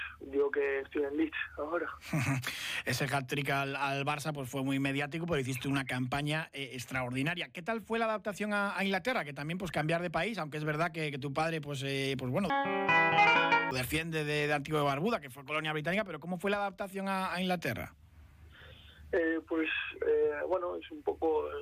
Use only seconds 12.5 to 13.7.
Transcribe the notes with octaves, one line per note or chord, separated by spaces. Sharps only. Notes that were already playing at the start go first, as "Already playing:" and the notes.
Already playing: C#4
G3
E3 B4
E3
G#4
A#4
C#4 B4
A#4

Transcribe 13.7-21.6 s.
defiende de, de Antigua de Barbuda, que fue colonia británica, pero ¿cómo fue la adaptación a Inglaterra? Eh, pues eh, bueno, es un poco,